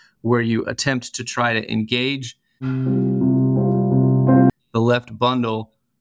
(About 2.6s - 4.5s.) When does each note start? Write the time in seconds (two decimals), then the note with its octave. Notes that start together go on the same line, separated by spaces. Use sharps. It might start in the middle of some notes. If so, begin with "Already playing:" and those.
Already playing: C3
2.86 G3 C4 F4
3.21 C3
3.56 G3 C4 F4
3.91 C3
4.27 G3 C4 F4